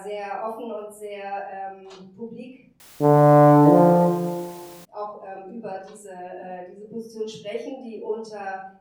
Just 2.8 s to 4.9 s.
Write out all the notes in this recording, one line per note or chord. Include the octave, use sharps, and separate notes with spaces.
D3
F3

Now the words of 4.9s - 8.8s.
auch ähm, über diese, äh, diese Position sprechen, die unter